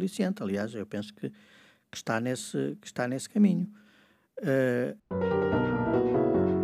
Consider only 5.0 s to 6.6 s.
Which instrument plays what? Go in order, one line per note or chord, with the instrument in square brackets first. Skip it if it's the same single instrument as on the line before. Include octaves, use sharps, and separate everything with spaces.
[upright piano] F#2 [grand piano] B4
[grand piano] A#4
[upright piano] D3 [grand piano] G4
[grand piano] A#4
[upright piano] B1 [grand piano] A#4
[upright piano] A#2
[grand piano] E4
[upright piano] B3 [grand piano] F#4
[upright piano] C#3 [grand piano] E4
[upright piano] F#2 [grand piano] F#4